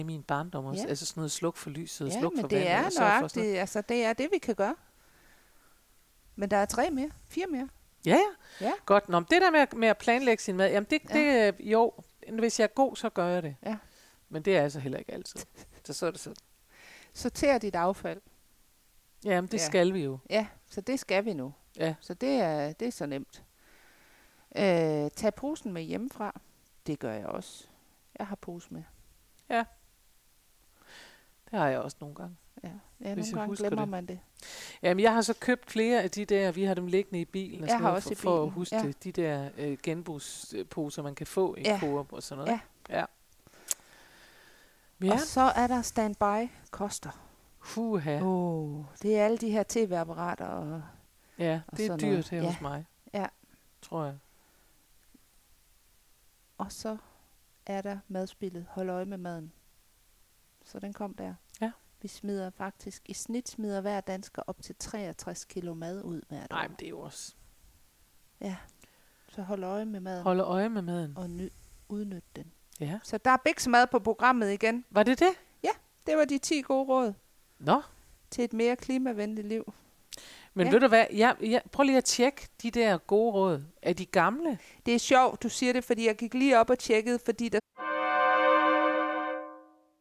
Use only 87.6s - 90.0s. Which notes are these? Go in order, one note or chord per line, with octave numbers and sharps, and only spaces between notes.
D#4 C5 D5 F#5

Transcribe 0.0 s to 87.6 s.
i min barndom også. Ja. Altså sådan noget sluk for lyset, Ja, sluk men for det vandet, er sørg for sådan nøjagtigt. Altså, det er det, vi kan gøre. Men der er tre mere. Fire mere. Ja, ja. Ja. Godt. Nå, men det der med, at- med at planlægge sin mad, jamen det, Ja. det øh, jo, hvis jeg er god, så gør jeg det. Ja. Men det er altså heller ikke altid. Så så er det sådan. Sorter dit affald. Jamen, det Ja. skal vi jo. Ja, så det skal vi nu. Ja. Så det er, det er så nemt. Øh, tag posen med hjemmefra. Det gør jeg også. Jeg har pose med. Det har jeg også nogle gange. Ja, ja nogle gange glemmer det. man det. Jamen, jeg har så købt flere af de der, vi har dem liggende i bilen, og Jeg sådan har noget, også for, for at huske ja. det. De der øh, genbrugsposer, man kan få i Ja. Coop og sådan noget. Ja. ja. Ja. Og så er der standby koster. Huha. Oh, det er alle de her tv-apparater og Ja, og det er dyrt noget. her Ja. hos mig, ja, tror jeg. og så er der madspillet. Hold øje med maden. Så den kom der. Ja. Vi smider faktisk, i snit smider hver dansker op til 63 kilo mad ud hvert Nej, år. men det er jo også... Ja, så hold øje med maden Holde øje med maden. og ny, udnyt den. Ja. Så der er Bix mad på programmet igen. Var det det? Det var de 10 gode råd Nå, til et mere klimavenligt liv. men Ja. ja. ved du hvad? Jeg, jeg, prøv lige at tjekke de der gode råd. Er de gamle? Det er sjovt, du siger det, fordi jeg gik lige op og tjekkede, fordi der